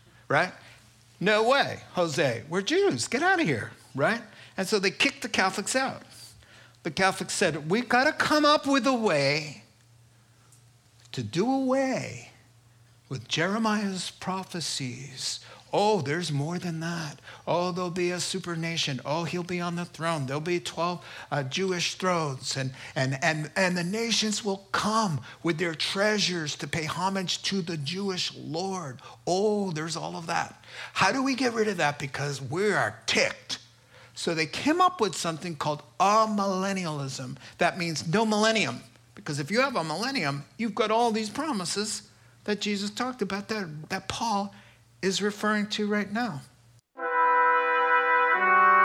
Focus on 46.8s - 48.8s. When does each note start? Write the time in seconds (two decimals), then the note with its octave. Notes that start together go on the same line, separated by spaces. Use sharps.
46.99 C4 E4 B4
48.34 G3 C4 F#4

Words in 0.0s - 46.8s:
right? No way, Jose, we're Jews, get out of here, right? And so they kicked the Catholics out. The Catholics said, We've got to come up with a way to do away with Jeremiah's prophecies Oh, there's more than that. Oh, there'll be a super nation. Oh, he'll be on the throne. There'll be 12 uh, Jewish thrones. And, and, and, and the nations will come with their treasures to pay homage to the Jewish Lord. Oh, there's all of that. How do we get rid of that? Because we are ticked. So they came up with something called amillennialism. That means no millennium. Because if you have a millennium, you've got all these promises that Jesus talked about, that, that Paul is referring to right now.